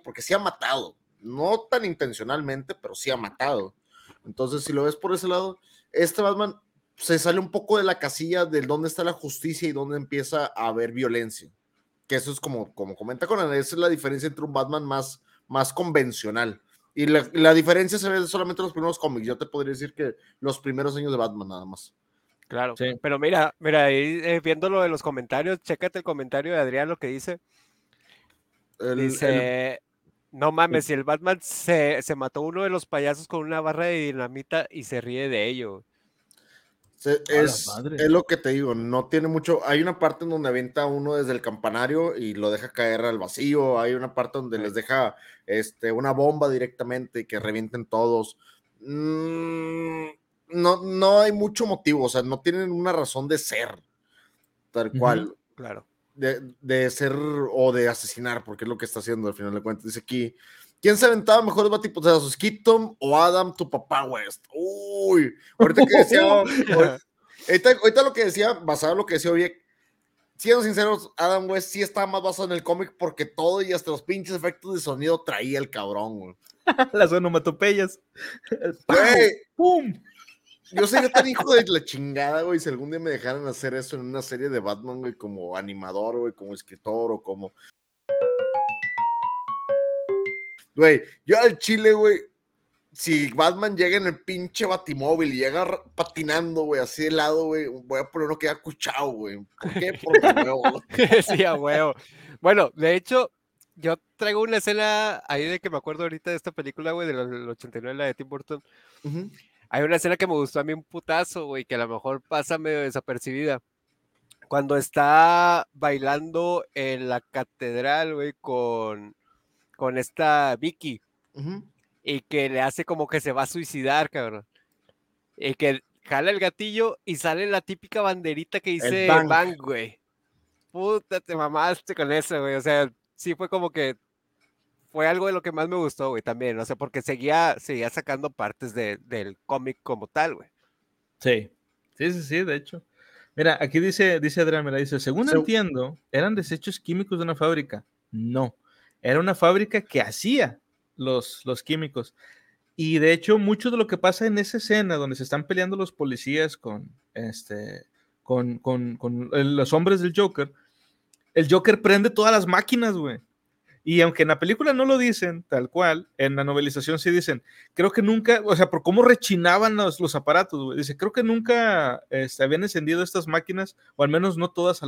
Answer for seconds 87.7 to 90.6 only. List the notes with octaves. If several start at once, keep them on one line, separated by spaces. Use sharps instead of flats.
C#5
B4
C5
G#5
E7
B6
A#5
B5
C#6
C#5
G4
C7